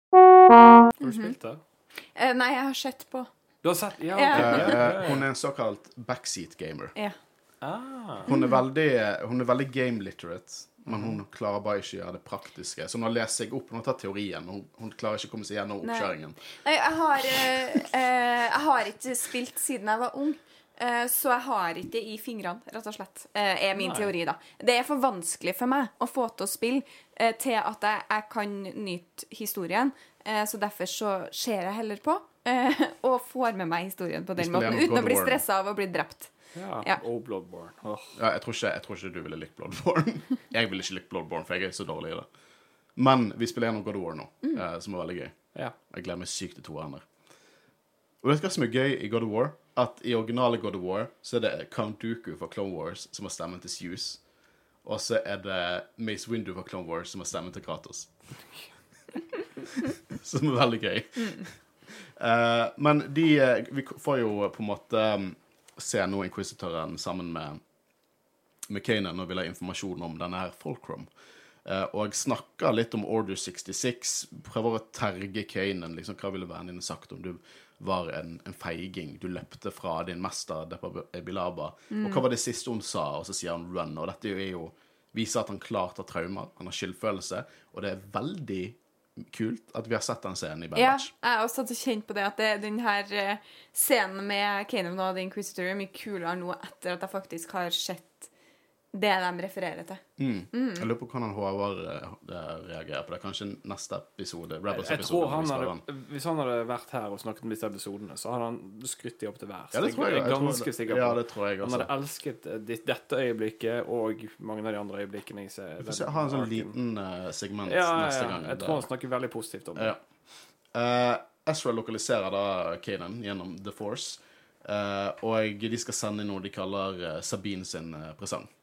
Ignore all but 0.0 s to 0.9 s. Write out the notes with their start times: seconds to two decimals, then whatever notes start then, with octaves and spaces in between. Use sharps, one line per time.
0.13 F#4
0.50 A#3